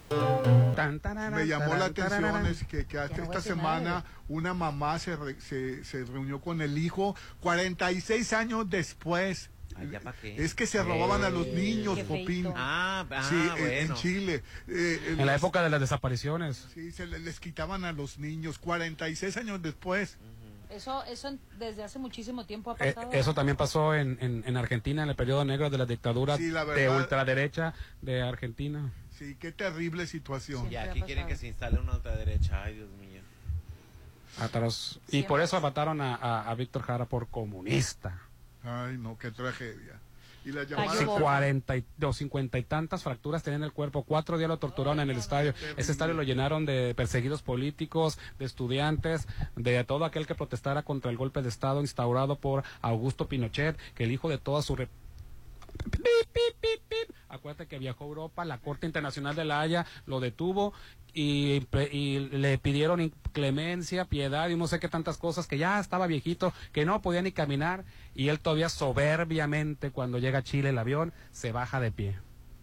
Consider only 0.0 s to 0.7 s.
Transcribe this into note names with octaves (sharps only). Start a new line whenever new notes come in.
D3
C3
B2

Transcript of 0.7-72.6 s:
tan, tararán, Me llamó la atención tararán. es que, que hasta no esta semana una mamá se, re- se, se reunió con el hijo 46 años después. Es que se robaban a los niños, Qué Popín. Ah, ah, sí, en-. Chile. Eh, En la los- época de las desapariciones. Sí, se le- les quitaban a los niños 46 años después. Eso, eso en- desde hace muchísimo tiempo ha Eh, pasado. eso también pasó en, en, en Argentina en el periodo negro de la dictadura Sí, la de verdad. ultraderecha de Argentina. Sí, qué terrible situación. Y aquí quieren que se instale una ultraderecha. Ay, Dios mío. Y por eso mataron a, a- a Víctor Jara por comunista. Ay, no, qué tragedia. Y la Sí, llamada... cuarenta y, o cincuenta y tantas fracturas tenía en el cuerpo. Cuatro días lo torturaron en el estadio. Ese estadio lo llenaron de perseguidos políticos, de estudiantes, de todo aquel que protestara contra el golpe de Estado instaurado por Augusto Pinochet, que el hijo de toda su... re- Pip, pip, pip, pip. Acuérdate que viajó a Europa, la Corte Internacional de la Haya lo detuvo y, le pidieron clemencia, piedad y no sé qué tantas cosas, que ya estaba viejito, que no podía ni caminar y él todavía soberbiamente cuando llega a Chile el avión se baja de pie.